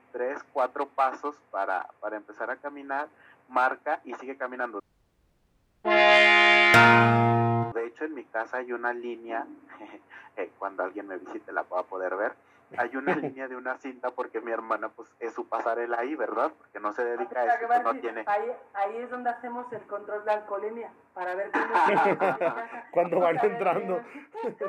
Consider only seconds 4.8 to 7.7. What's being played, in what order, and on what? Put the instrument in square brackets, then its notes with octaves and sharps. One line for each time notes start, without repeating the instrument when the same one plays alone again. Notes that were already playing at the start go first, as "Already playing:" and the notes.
[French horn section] G#3 F4
[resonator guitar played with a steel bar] A#2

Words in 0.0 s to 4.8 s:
tres, cuatro pasos para, para empezar a caminar, marca y sigue caminando.